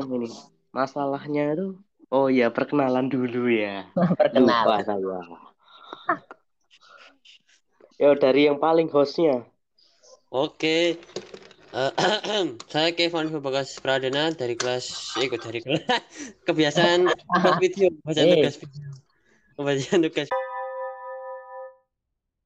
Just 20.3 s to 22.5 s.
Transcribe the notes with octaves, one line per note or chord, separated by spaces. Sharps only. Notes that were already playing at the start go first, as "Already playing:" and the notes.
C5 G5 B5 D#6 A6